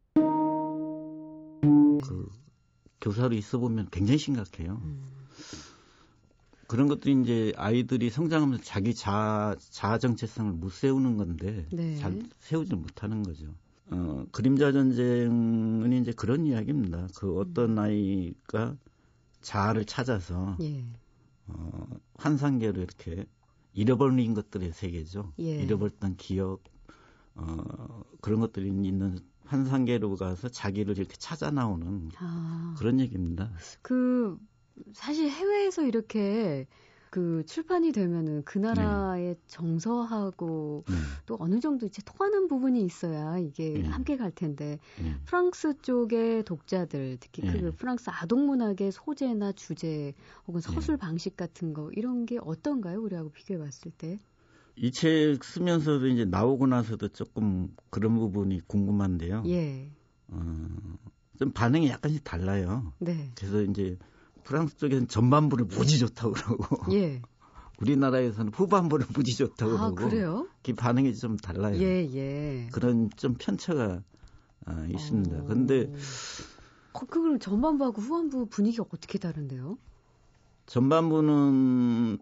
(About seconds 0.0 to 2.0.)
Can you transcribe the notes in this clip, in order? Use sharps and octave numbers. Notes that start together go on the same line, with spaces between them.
D#4
D3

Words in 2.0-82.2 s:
그 교사로 있어 보면 굉장히 심각해요. 음. 그런 것들이 이제 아이들이 성장하면서 자기 자, 자아 정체성을 못 세우는 건데 네. 잘 세우지 못하는 거죠. 어, 그림자 전쟁은 이제 그런 이야기입니다. 그 어떤 음. 아이가 자아를 찾아서 예. 어, 환상계로 이렇게 잃어버린 것들의 세계죠. 예. 잃어버렸던 기억, 어, 그런 것들이 있는 환상계로 가서 자기를 이렇게 찾아 나오는 아. 그런 얘기입니다. 그 사실 해외에서 이렇게 그 출판이 되면은 그 나라의 네. 정서하고 네. 또 어느 정도 이제 통하는 부분이 있어야 이게 네. 함께 갈 텐데 네. 프랑스 쪽의 독자들 특히 그 네. 프랑스 아동 문학의 소재나 주제 혹은 서술 방식 같은 거 이런 게 어떤가요? 우리하고 비교해 봤을 때? 이책 쓰면서도 이제 나오고 나서도 조금 그런 부분이 궁금한데요. 예. 어, 좀 반응이 약간씩 달라요. 네. 그래서 이제 프랑스 쪽에서는 전반부를 무지 좋다고 그러고. 예. 우리나라에서는 후반부를 무지 좋다고 아, 그러고. 그래요? 그 반응이 좀 달라요. 예, 예. 그런 좀 편차가 아, 있습니다. 어... 근데 어, 그럼 전반부하고 후반부 분위기가 어떻게 다른데요? 전반부는